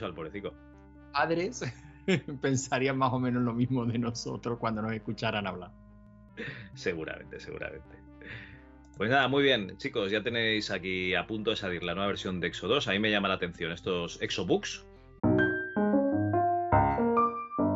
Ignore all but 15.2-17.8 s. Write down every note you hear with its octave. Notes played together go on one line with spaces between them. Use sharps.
B1
G6
G#3
C#4
G#2
F4
C#2
A#3
D6
G1